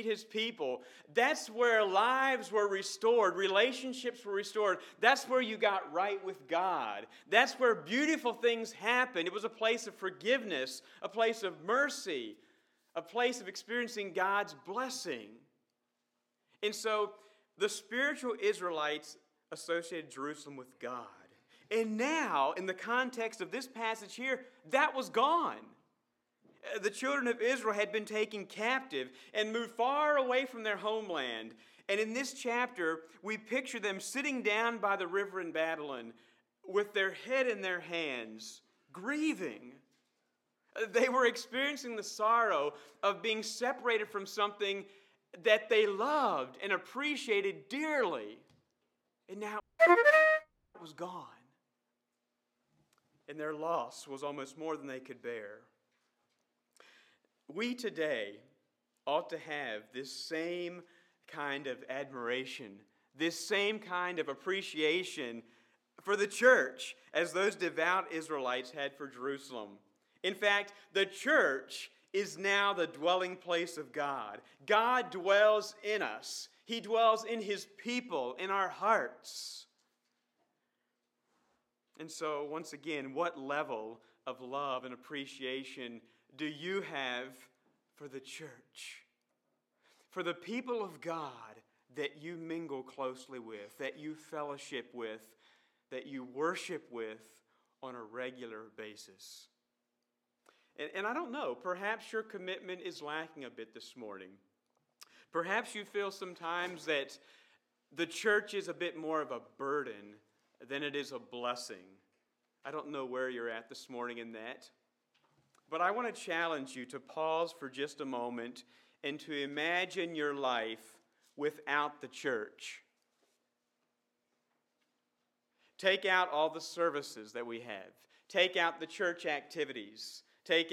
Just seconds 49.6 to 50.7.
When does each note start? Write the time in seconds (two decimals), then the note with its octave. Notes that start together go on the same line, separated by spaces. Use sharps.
49.79 E5
49.87 F4
49.95 A#4
50.03 D5
50.11 D#5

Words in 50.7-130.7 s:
it was gone. And their loss was almost more than they could bear. We today ought to have this same kind of admiration, this same kind of appreciation for the church as those devout Israelites had for Jerusalem. In fact, the church is now the dwelling place of God. God dwells in us, He dwells in His people, in our hearts. And so, once again, what level of love and appreciation do you have for the church? For the people of God, that you mingle closely with, that you fellowship with, that you worship with on a regular basis. And, and I don't know, perhaps your commitment is lacking a bit this morning. Perhaps you feel sometimes that the church is a bit more of a burden than it is a blessing. I don't know where you're at this morning in that. But I want to challenge you to pause for just a moment and to imagine your life without the church. Take out all the services that we have, take out the church activities. Take